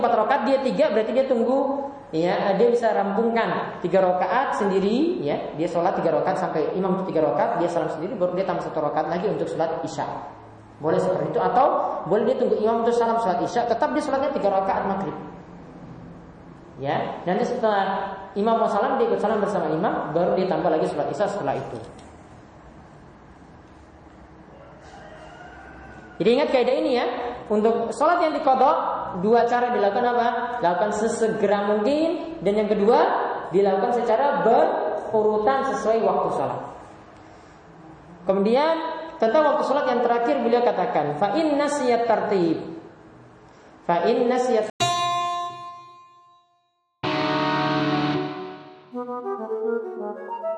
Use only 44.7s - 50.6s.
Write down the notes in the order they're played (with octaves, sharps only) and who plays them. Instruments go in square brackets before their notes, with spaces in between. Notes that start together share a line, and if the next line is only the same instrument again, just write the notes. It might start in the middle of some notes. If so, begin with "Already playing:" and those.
[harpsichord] F4
[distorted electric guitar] D3 F#3 [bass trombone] D#4 [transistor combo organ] F#4
[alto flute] B3
B3
G4
A3
A4
A#3
F#4
G#3
C#5
A#5
E5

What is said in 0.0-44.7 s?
empat rakaat, dia tiga, berarti dia tunggu ya dia bisa rampungkan tiga rakaat sendiri ya. Dia sholat tiga rakaat sampai imam tiga rakaat dia salam sendiri baru dia tambah satu rakaat lagi untuk sholat isya. Boleh seperti itu atau boleh dia tunggu imam untuk salam sholat isya tetap dia sholatnya tiga rakaat maghrib. Ya nanti setelah imam mau salam dia ikut salam bersama imam baru dia tambah lagi sholat isya setelah itu jadi ingat kaidah ini ya. Untuk sholat yang dikodok dua cara dilakukan apa? Lakukan sesegera mungkin. Dan yang kedua dilakukan secara berurutan sesuai waktu sholat. Kemudian tentang waktu sholat yang terakhir beliau katakan fa in nasiyat tertib fa in nasiyat